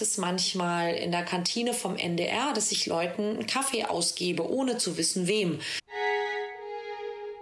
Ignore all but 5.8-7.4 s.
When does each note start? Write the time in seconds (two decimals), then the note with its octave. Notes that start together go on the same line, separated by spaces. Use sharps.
5.90 G#4 F#5 A#5 G#6 B6
6.54 G#4 A#4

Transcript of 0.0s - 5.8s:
das manchmal in der Kantine vom NDR, dass ich Leuten einen Kaffee ausgebe, ohne zu wissen wem.